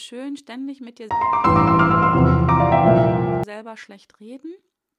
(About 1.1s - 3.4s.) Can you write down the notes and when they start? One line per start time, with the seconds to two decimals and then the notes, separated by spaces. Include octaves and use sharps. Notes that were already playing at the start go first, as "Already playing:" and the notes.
1.11 A#5
1.21 C6
1.33 D6
1.44 A1 G2 E3 G3 C6 E6
1.56 A#5 D6
1.67 C6 E6
1.79 D6 F6
1.91 C6 E6
2.02 C6 E6
2.14 E2 C3 F3
2.48 A#5 D6
2.60 D5 F5
2.72 E5 G5
2.83 C2 A#2 F3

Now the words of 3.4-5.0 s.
selber schlecht reden.